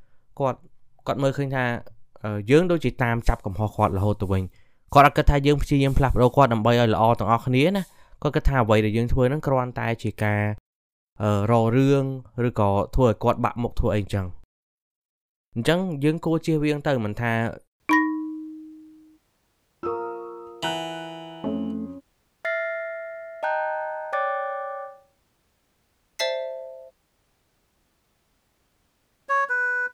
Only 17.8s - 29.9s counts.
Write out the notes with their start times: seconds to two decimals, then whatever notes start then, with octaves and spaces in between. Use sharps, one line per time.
17.89 D#4 B5 A#6
19.83 F4 A#4 C#6 D#6 E6
20.63 E3 F#5 A#5 F#6
21.44 F2 A3 C#4
22.45 E5 F6 A6 A#6 C7
23.43 D#5 G5 A5 A#5 F#6 G6
24.13 C#5 D5 G5 D6 F#6 A6
26.19 C5 D5 E5 A5 B6 C7
29.29 C#5
29.49 B4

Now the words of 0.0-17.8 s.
គាត់គាត់មើលឃើញថាយើងដូចជាតាមចាប់កំហុសគាត់រហូតទៅវិញគាត់អត់គិតថាយើងព្យាយាមផ្លាស់ប្ដូរគាត់ដើម្បីឲ្យល្អទាំងអស់គ្នាណាគាត់គិតថាអ្វីដែលយើងធ្វើហ្នឹងគ្រាន់តែជាការរករឿងឬក៏ធ្វើឲ្យគាត់បាក់មុខធ្វើអីអញ្ចឹងអញ្ចឹងយើងគួរជៀសវាងទៅមិនថា